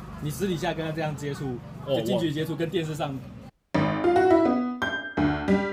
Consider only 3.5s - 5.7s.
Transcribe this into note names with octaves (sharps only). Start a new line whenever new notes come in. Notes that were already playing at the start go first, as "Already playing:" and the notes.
G#1
F4
F#4
E4
B3
G6
D2
G3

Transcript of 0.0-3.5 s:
你私底下跟他这样接触，就近距离接触，跟电视上，